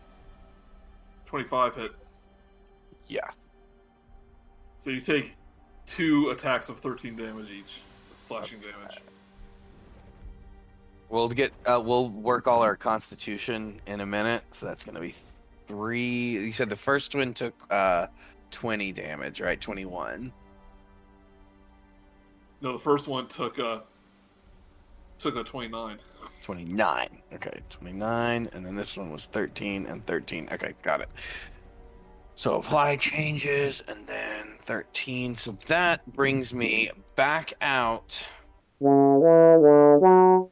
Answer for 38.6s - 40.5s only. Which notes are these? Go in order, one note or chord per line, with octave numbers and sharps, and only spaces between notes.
C#3
E3
D3
F#3